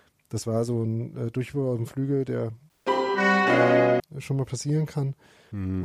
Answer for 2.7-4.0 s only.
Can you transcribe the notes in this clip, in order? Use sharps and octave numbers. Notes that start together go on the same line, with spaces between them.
C4 G4 B5
G3 F#4
B2 G#3 C#4 F4 D#5